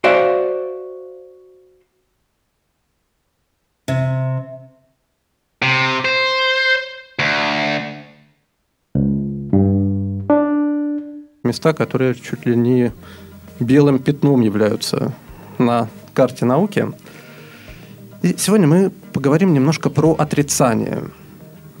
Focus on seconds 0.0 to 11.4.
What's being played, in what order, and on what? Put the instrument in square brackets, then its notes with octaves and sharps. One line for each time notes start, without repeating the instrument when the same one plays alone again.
[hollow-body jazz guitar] F#4 C5 D5 E5 F5
[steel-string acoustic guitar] C3
[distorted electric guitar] C3
C5
D2
[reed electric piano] C#2
G2
D4